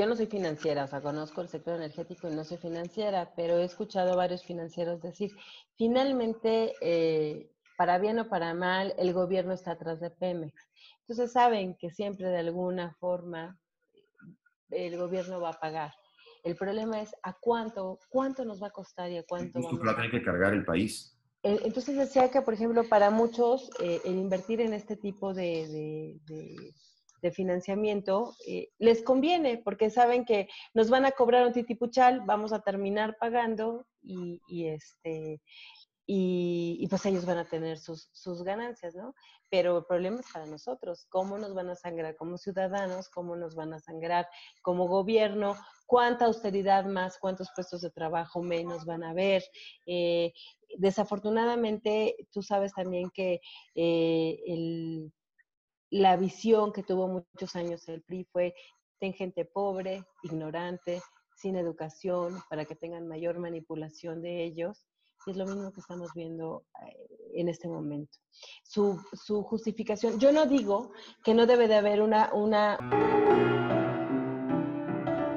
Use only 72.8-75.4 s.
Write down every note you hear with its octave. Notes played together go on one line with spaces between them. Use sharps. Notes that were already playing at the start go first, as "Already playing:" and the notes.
Already playing: B2
B1 G#4
A4
G#4
G#4
B2 F4
C2 E4
C3
E3 D4
C2
E4
D4